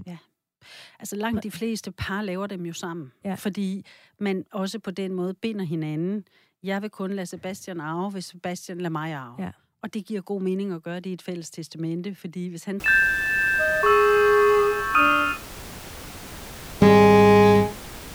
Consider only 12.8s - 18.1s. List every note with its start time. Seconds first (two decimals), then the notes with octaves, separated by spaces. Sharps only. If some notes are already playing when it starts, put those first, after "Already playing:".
12.84 G6 A6 E7
13.59 D#5
13.83 G#4 C#6 E6
14.95 D4 D#6 F6 D#7
16.82 G#1 G3 G#3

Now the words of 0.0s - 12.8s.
Ja. Altså langt de fleste par laver dem jo sammen, Ja. fordi man også på den måde binder hinanden. Jeg vil kun lade Sebastian arve, hvis Sebastian lader mig arve. Ja. Og det giver god mening at gøre det i et fælles testamente, fordi hvis han